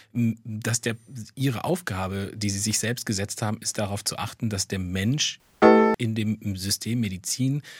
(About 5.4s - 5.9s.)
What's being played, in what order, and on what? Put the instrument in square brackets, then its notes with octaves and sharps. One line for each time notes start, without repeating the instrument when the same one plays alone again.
[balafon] A3 E4 G4 B4 D#5 [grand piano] A4